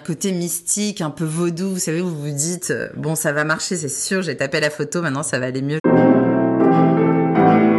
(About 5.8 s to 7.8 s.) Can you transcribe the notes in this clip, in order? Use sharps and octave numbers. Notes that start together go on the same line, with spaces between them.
B2 F#3 A3 C4 C5
E4
E3 A3 C4 G4
A4
A2 G3 B3 F#5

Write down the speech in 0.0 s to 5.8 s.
côté mystique, un peu vaudou, vous savez, vous vous dites, euh, bon, ça va marcher, c'est sûr, j'ai tapé la photo, maintenant ça va aller mieux,